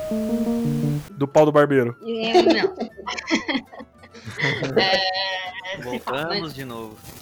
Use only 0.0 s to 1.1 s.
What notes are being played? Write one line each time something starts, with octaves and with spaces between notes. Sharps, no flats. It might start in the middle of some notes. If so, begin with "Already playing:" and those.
Already playing: D#5
A3
A#3
A#3
D3
D3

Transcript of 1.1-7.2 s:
Do pau do barbeiro. É, não. é, Voltamos de novo.